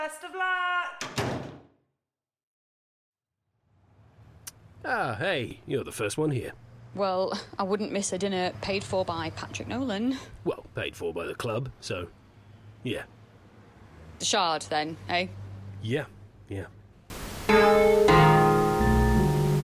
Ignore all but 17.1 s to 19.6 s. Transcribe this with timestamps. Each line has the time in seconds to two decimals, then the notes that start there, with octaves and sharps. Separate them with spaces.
17.49 G#3 A4
18.08 A#1 D#3 F3
18.80 B1 A3 A6
19.16 D3 G3 F#4